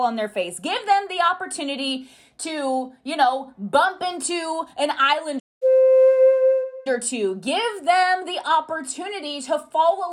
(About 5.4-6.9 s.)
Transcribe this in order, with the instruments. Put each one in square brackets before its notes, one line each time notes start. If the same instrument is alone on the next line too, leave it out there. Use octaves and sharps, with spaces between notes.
[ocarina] C5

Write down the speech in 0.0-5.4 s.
on their face. Give them the opportunity to, you know, bump into an island